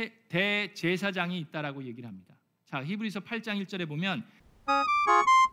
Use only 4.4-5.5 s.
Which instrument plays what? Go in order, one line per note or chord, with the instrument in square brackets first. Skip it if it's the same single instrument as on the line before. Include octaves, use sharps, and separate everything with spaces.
[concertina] C#4 D#6
D6
F4 G#4 C#6
C6